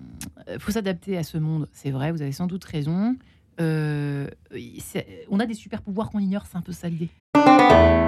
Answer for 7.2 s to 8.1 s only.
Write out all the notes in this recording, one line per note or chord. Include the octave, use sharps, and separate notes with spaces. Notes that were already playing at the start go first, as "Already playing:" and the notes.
D4
C4
B3
E2 A3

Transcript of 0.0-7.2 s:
faut s'adapter à ce monde, c'est vrai, vous avez sans doute raison. Euh, on a des super pouvoirs qu'on ignore, c'est un peu ça l'idée.